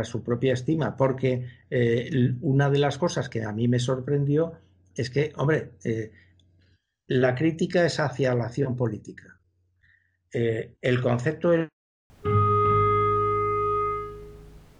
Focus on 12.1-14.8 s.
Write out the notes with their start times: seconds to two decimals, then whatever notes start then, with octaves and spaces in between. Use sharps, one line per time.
12.25 G#2 G#4
12.65 G#1 E4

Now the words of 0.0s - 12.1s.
su propia estima, porque una de las cosas que a mí me sorprendió es que, hombre, la crítica es hacia la acción política. El concepto del